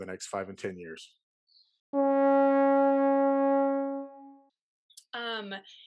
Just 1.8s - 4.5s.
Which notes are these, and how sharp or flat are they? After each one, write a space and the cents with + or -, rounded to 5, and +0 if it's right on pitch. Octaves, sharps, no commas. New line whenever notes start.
C#4 -10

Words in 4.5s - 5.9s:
Um